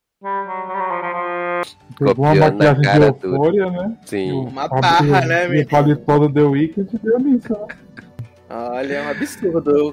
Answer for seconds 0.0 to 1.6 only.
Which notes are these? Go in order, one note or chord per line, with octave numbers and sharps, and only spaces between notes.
G3
F#3
F#3
G3
F#3
F3
F3
F3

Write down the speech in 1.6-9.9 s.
Pegou uma maquiagem de euforia, né? Sim. Uma barra, né, menino? O paletó do The Weeknd deu nisso, né? Olha, é um absurdo.